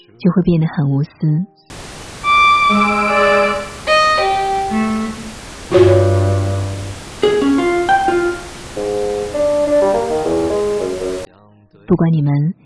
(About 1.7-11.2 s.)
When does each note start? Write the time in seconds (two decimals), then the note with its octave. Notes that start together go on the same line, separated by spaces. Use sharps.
2.25 D6
2.69 G#3 E6 D7
3.09 D5
3.88 D#5
4.21 G4
4.71 A3
5.72 G2 F4 F#4 C#5
7.23 G#4
7.42 C#4
7.58 F4
7.89 G5
8.08 F4
8.76 G#2
9.34 D4
9.67 D4
9.82 G3
9.94 A#3
10.10 D#3
10.25 E2
10.50 G#3
10.80 F#2
11.00 F#2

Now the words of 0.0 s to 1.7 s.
就会变得很无私。